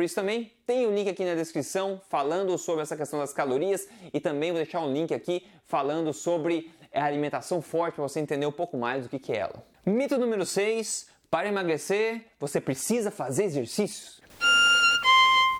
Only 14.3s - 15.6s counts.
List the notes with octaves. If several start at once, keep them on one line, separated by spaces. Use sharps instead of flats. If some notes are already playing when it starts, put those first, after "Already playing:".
F6
C6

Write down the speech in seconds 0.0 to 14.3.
isso também, tem o um link aqui na descrição falando sobre essa questão das calorias e também vou deixar um link aqui falando sobre a alimentação forte para você entender um pouco mais do que, que é ela. Mito número 6: para emagrecer, você precisa fazer exercícios.